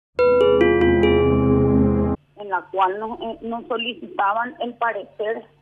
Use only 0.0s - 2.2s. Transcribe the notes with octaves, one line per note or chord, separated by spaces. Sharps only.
E2 C3 G#3 C4 B4
G#4
F4
F4
G#4